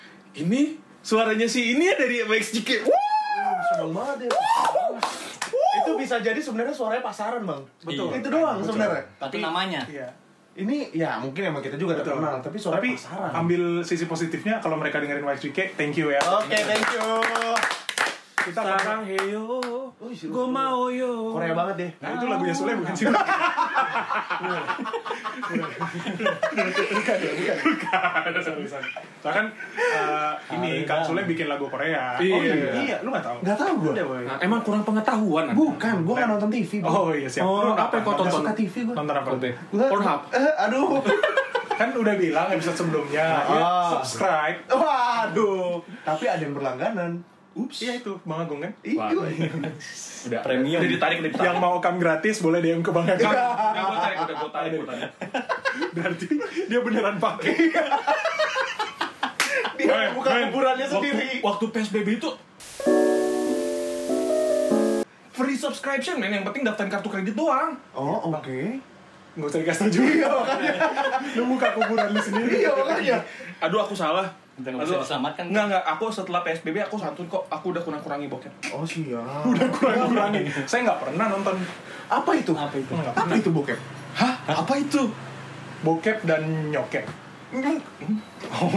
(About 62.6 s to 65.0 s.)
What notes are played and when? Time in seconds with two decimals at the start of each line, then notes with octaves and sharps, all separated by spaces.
62.80 C#5
62.86 B3 D#4 F#4 A4 D5
63.47 C4 F4 A4
64.09 C4 D#4 F#4 A4 E5
64.29 D#5
64.50 D5
64.70 A3 C#4 F4 A4 C#5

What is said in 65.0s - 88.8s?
free subscription, men. Yang penting daftarin kartu kredit doang. Oh, oke. Nggak usah dikasih tau juga. Iya, makanya. Lu buka kuburan lu sendiri. Iya, makanya. Aduh, aku salah. Udah nggak bisa diselamatkan. Enggak, enggak. Aku setelah PSBB aku santun kok. Aku udah kurang-kurangi bokep. Oh, siap. Udah kurang-kurangi. Saya nggak pernah nonton Apa itu? Apa itu? Nggak Apa itu bokep? Hah? Apa itu? bokep dan nyokep.